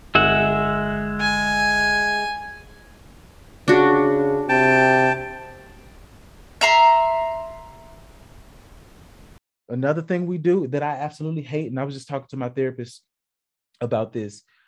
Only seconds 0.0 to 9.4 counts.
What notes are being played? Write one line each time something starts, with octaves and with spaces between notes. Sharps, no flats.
G1 G#3 E5 F#5
G#5
C#3 D4 F#4
C3 G5 A5
E5 A#5 C6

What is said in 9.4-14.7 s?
Another thing we do that I absolutely hate, and I was just talking to my therapist about this.